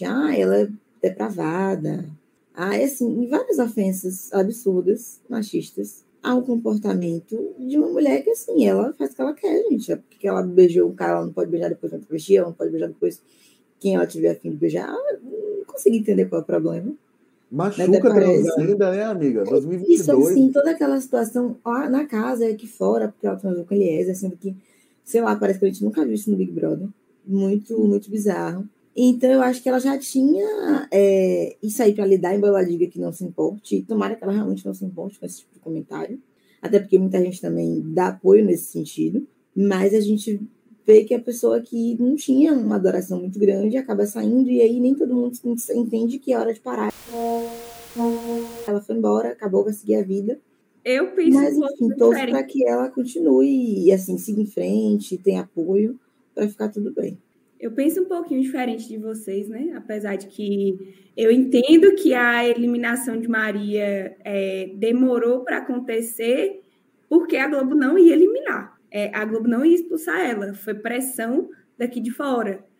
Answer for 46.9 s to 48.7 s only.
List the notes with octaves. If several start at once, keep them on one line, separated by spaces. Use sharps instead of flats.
A#3
A#3
A#3